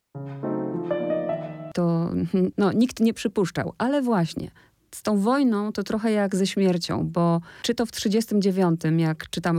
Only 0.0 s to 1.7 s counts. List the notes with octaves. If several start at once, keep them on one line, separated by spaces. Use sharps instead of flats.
C#3
F#3 A3 C4 D#4
F3
D5
A#3 D#4
D#5
D#3 E5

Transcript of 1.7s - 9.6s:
to no, nikt nie przypuszczał. Ale właśnie, z tą wojną to trochę jak ze śmiercią, bo czy to w 39, jak czytam